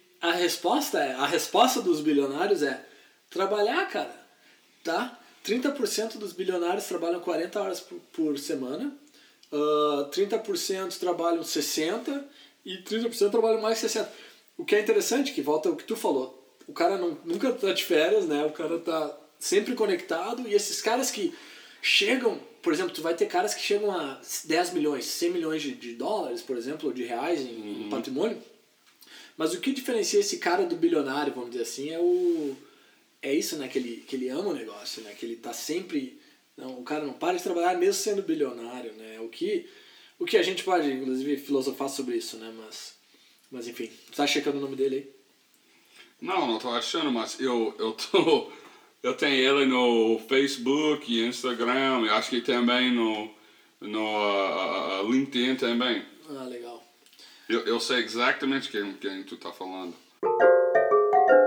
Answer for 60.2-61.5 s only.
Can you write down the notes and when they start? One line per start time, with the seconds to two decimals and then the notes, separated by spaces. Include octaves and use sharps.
60.23 F#4 A4 A#4 A5
60.40 F#4 G4 A4 C5 D5 F5
60.75 A4 C#5 E5 F5
60.91 G#4
61.13 G4 F5 F#5
61.28 D4 B4 C5 E5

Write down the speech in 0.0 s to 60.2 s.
a resposta é: a resposta dos bilionários é trabalhar, cara. Tá? 30% dos bilionários trabalham 40 horas por, por semana, ah, 30% trabalham 60% e 30% trabalham mais 60%. O que é interessante, que volta ao que tu falou, o cara não, nunca tá de férias, né? O cara tá sempre conectado e esses caras que chegam, por exemplo, tu vai ter caras que chegam a 10 milhões, 100 milhões de, de dólares, por exemplo, ou de reais em, em patrimônio. Mas o que diferencia esse cara do bilionário, vamos dizer assim, é o é isso, né, que ele, que ele ama o negócio, né, que ele tá sempre não, o cara não para de trabalhar mesmo sendo bilionário, né? O que o que a gente pode inclusive filosofar sobre isso, né, mas mas enfim, tu tá checando o nome dele aí? Não, não tô achando, mas eu, eu tô. Eu tenho ele no Facebook e Instagram, e acho que também no, no ah, LinkedIn também. Ah, legal. Eu, eu sei exatamente quem, quem tu tá falando.